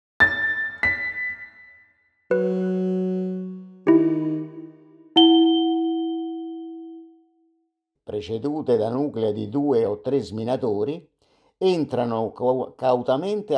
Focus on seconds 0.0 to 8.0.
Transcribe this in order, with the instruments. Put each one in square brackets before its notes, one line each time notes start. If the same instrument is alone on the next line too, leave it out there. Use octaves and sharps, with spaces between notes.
[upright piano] A6
B6
[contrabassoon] F#3 [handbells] B4
[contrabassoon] D#3 [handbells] E4 G4
[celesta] E4 F#5 G7